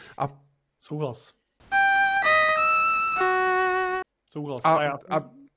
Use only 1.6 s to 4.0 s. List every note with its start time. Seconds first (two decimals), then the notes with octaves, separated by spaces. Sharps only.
1.72 G5
2.23 D#5 B6
2.57 E6
3.18 F#4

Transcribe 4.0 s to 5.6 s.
Souhlas. A, a, já... a